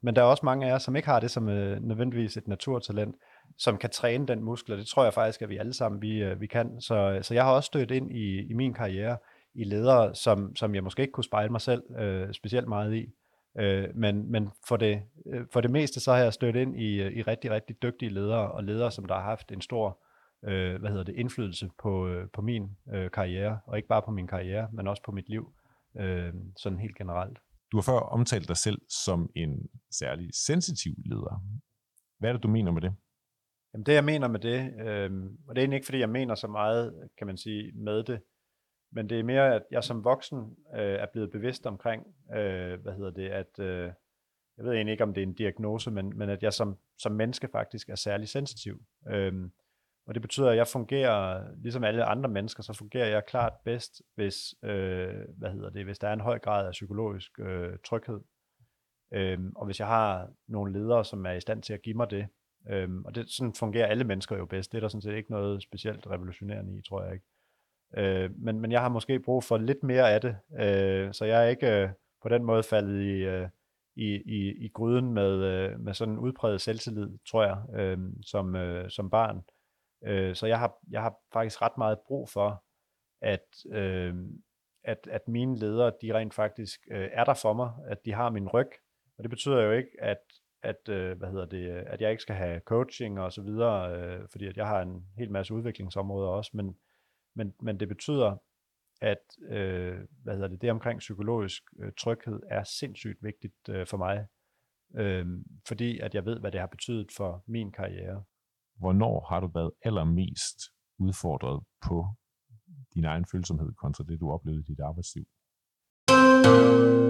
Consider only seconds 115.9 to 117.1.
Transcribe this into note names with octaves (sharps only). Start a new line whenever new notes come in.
C4
A#2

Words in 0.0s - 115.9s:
Men der er også mange af jer, som ikke har det som øh, nødvendigvis et naturtalent, som kan træne den muskel, og det tror jeg faktisk, at vi alle sammen vi, øh, vi kan. Så, så jeg har også stødt ind i, i min karriere i ledere, som, som jeg måske ikke kunne spejle mig selv øh, specielt meget i. Øh, men men for, det, øh, for det meste så har jeg stødt ind i, i rigtig, rigtig dygtige ledere, og ledere, som der har haft en stor øh, hvad hedder det, indflydelse på, øh, på min øh, karriere, og ikke bare på min karriere, men også på mit liv, øh, sådan helt generelt. Du har før omtalt dig selv som en særlig sensitiv leder. Hvad er det, du mener med det? Jamen det, jeg mener med det, øh, og det er egentlig ikke, fordi jeg mener så meget, kan man sige, med det, men det er mere, at jeg som voksen øh, er blevet bevidst omkring, øh, hvad hedder det, at øh, jeg ved egentlig ikke, om det er en diagnose, men, men at jeg som, som menneske faktisk er særlig sensitiv. Øhm, og det betyder, at jeg fungerer, ligesom alle andre mennesker, så fungerer jeg klart bedst, hvis, øh, hvad hedder det, hvis der er en høj grad af psykologisk øh, tryghed. Øhm, og hvis jeg har nogle ledere, som er i stand til at give mig det, øhm, og det, sådan fungerer alle mennesker jo bedst. Det er der sådan set ikke noget specielt revolutionerende i, tror jeg ikke. Øh, men, men jeg har måske brug for lidt mere af det, øh, så jeg er ikke øh, på den måde faldet i, øh, i, i, i gryden med, øh, med sådan en udpræget selvtillid, tror jeg, øh, som, øh, som barn. Øh, så jeg har, jeg har faktisk ret meget brug for, at, øh, at, at mine ledere, de rent faktisk øh, er der for mig, at de har min ryg. Og det betyder jo ikke, at, at, øh, hvad hedder det, at jeg ikke skal have coaching og så videre, øh, fordi at jeg har en hel masse udviklingsområder også, men, men, men det betyder, at øh, hvad hedder det, det omkring psykologisk øh, tryghed er sindssygt vigtigt øh, for mig, øh, fordi at jeg ved, hvad det har betydet for min karriere. Hvornår har du været allermest udfordret på din egen følsomhed kontra det, du oplevede i dit arbejdsliv?